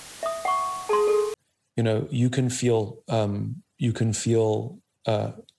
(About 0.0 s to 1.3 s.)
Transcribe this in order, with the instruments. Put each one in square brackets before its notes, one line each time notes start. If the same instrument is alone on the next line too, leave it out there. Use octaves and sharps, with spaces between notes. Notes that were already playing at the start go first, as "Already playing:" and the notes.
[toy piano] E5 D#6
F#5 C#6
[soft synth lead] G#4 [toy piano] A5 C6
[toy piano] A4